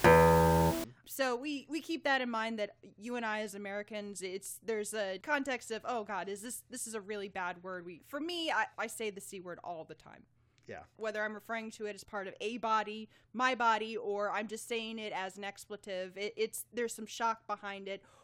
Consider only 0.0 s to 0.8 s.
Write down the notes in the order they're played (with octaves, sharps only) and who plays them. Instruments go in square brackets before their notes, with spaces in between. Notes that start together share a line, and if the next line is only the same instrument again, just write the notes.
[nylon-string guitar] E2